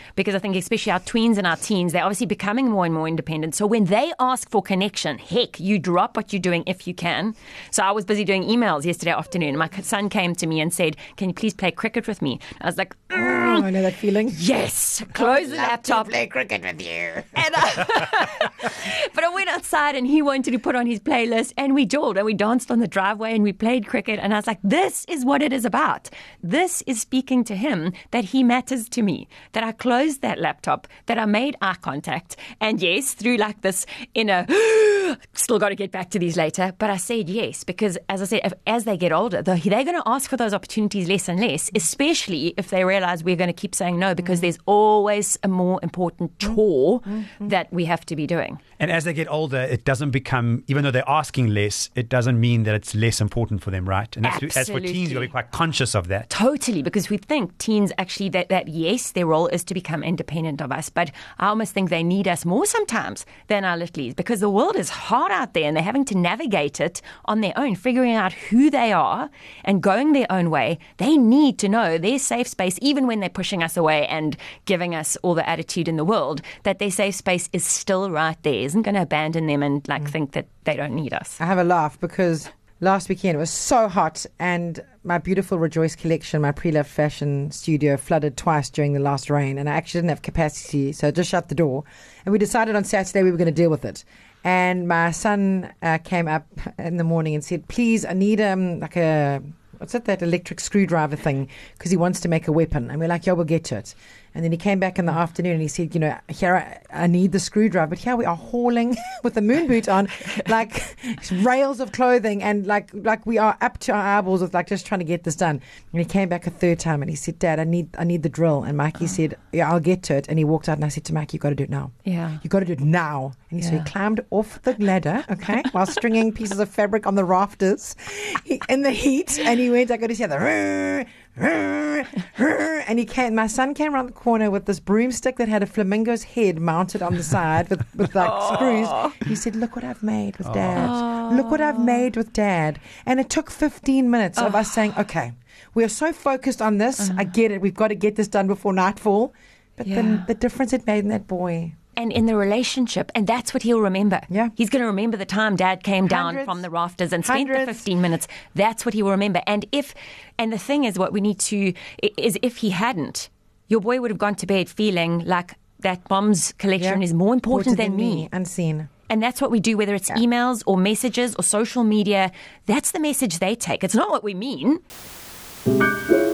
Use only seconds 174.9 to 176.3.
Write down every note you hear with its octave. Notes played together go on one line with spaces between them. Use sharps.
C3 G#3 G4
D6 F#6 G6 C#7
E4 F4 G#4 C#5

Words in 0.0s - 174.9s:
Because I think, especially our tweens and our teens, they're obviously becoming more and more independent. So when they ask for connection, heck, you drop what you're doing if you can. So I was busy doing emails yesterday afternoon. My son came to me and said, Can you please play cricket with me? I was like, "Mm, Oh, I know that feeling. Yes, close the laptop. play cricket with you. And I, but I went outside and he wanted to put on his playlist and we jawed and we danced on the driveway and we played cricket. And I was like, this is what it is about. This is speaking to him that he matters to me, that I closed that laptop, that I made eye contact. And yes, through like this inner, still got to get back to these later. But I said yes because, as I said, if, as they get older, they're, they're going to ask for those opportunities less and less, especially if they realize we're going to keep saying no because mm. there's always a more important mm. chore mm-hmm. that we have to be doing. and as they get older it doesn't become even though they're asking less it doesn't mean that it's less important for them right and that's, as for teens you've got to be quite conscious of that Totally, because we think teens actually that, that yes, their role is to become independent of us, but I almost think they need us more sometimes than our littlies because the world is hard out there and they're having to navigate it on their own, figuring out who they are and going their own way. They need to know their safe space, even when they're pushing us away and giving us all the attitude in the world, that their safe space is still right there, isn't going to abandon them and like mm. think that they don't need us. I have a laugh because last weekend it was so hot and my beautiful Rejoice collection, my pre-loved fashion studio flooded twice during the last rain and I actually didn't have capacity so I just shut the door and we decided on Saturday we were going to deal with it. And my son uh, came up in the morning and said, "Please, I need um like a what's it that electric screwdriver thing because he wants to make a weapon." And we're like, "Yeah, we'll get to it." And then he came back in the mm. afternoon and he said, "You know, here I, I need the screwdriver, but here we are hauling with the moon boot on, like rails of clothing, and like like we are up to our eyeballs with like just trying to get this done." And he came back a third time and he said, "Dad, I need I need the drill." And Mikey oh. said, "Yeah, I'll get to it." And he walked out and I said to Mikey, "You got to do it now." Yeah. You got to do it now. And so Yeah. he climbed off the ladder, okay, while stringing pieces of fabric on the rafters he, in the heat. And he went, I got to hear the, and he came, my son came around the corner with this broomstick that had a flamingo's head mounted on the side with, with like screws. He said, Look what I've made with dad. Look what I've made with dad. And it took 15 minutes of us saying, Okay, we are so focused on this. I uh-huh. get it. We've got to get this done before nightfall. But Yeah. then the difference it made in that boy. And in the relationship, and that's what he'll remember. Yeah. He's going to remember the time dad came down from the rafters and spent the 15 minutes. That's what he will remember. And if, and the thing is, what we need to, is if he hadn't, your boy would have gone to bed feeling like that mom's collection Yeah. is more important, Important than me. Unseen. And that's what we do, whether it's emails or messages or social media. That's the message they take. It's not what we mean.